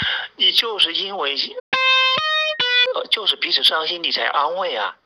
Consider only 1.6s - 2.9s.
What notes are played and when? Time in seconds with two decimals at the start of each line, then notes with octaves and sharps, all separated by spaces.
1.74 C5
2.18 D#5
2.60 B4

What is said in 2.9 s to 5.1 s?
就是彼此伤心，你才安慰啊。